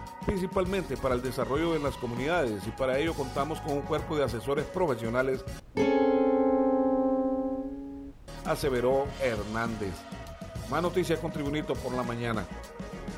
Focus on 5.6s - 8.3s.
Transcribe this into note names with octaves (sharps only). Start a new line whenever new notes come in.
C4 C#4 G#4 A4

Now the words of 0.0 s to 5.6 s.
principalmente para el desarrollo de las comunidades y para ello contamos con un cuerpo de asesores profesionales,